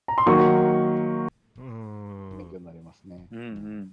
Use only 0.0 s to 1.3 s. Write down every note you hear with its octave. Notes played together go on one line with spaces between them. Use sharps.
A#5
C6
D#3 F#3 A#3 C#6